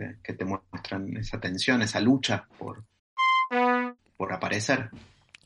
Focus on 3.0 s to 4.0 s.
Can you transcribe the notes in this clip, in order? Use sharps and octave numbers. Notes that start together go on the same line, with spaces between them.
C6
B3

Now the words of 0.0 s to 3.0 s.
que, te muestran esa tensión, esa lucha por,